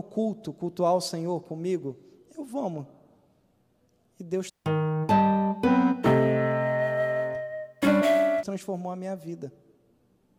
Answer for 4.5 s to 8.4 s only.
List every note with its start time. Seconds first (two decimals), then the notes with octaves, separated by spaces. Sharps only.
4.66 D#3
5.09 G3 D#5 A5
5.63 F#3 B3 C4 B4
6.04 C3 A3 D#5
7.83 G3 C#4 D4
8.03 E5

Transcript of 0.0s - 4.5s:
culto, cultuar o Senhor comigo? Eu vamos. E Deus